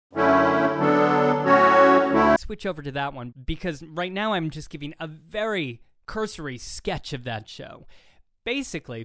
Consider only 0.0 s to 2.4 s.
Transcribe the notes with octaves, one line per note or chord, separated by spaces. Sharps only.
F#2 D3 A3 C#4 E4
D3 F#3 B3 D4 A4
A2 F#3 C#4 F#4 C#5
D2 D3 A3 E4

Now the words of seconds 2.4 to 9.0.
switch over to that one because right now I'm just giving a very cursory sketch of that show. Basically,